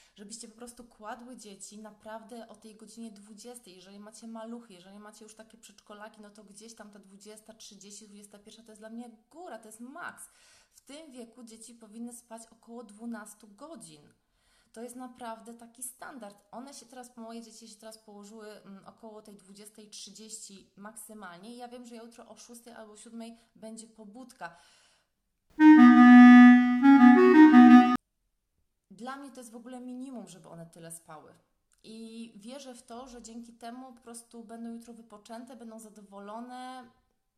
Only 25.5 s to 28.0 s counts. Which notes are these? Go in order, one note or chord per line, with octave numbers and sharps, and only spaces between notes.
D#4
B3
B3
C#4
B3
F#4
D#4
B3
B3